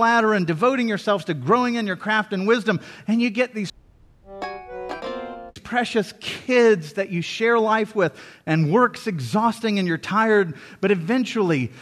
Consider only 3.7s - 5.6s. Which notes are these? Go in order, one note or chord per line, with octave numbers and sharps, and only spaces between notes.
G3
F#4 G#5
F#3 B4
E3 G#4 G5
B2 A#3 C4 F4 C5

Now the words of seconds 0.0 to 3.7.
ladder and devoting yourselves to growing in your craft and wisdom, and you get these